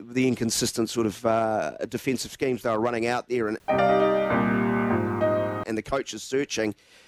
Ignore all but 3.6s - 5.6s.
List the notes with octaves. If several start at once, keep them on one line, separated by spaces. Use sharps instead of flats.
C2 C3 G3 D#5 G5
D5 F5
D#4 G4
D#4
C2 A#2 G3
G#2 F3
D#4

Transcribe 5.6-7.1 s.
and the coaches searching.